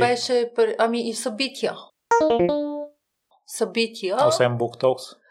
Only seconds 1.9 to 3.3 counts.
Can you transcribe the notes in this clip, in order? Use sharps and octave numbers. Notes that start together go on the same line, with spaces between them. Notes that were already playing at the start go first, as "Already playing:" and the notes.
A#4
D#4
A#3
F3
D4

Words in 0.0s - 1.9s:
беше, ами и събития.